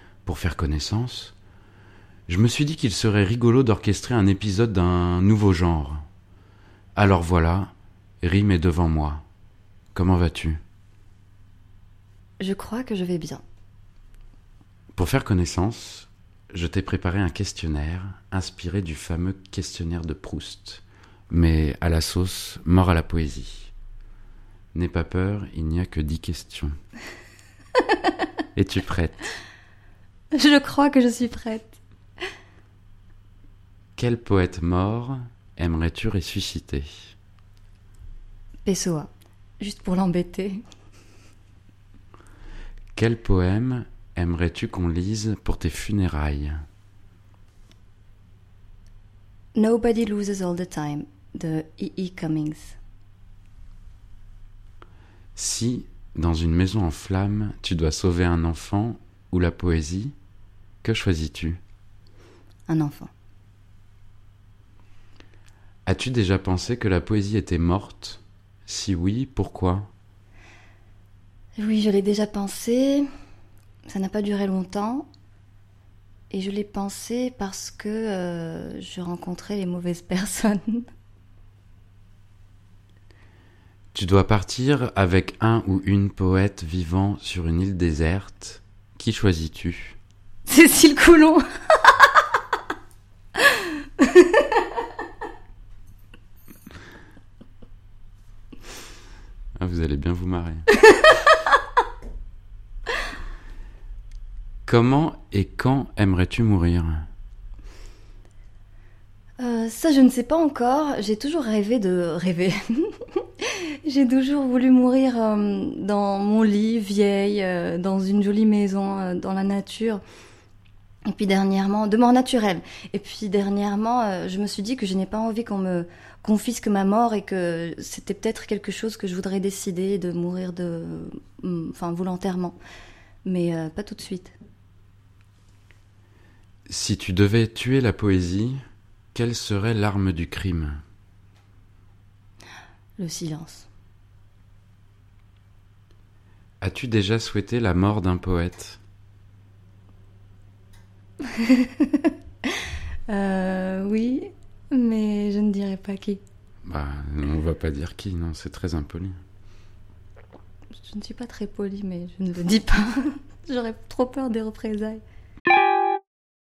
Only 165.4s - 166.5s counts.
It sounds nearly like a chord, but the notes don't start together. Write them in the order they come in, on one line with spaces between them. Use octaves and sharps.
F4 G5 G#5 G4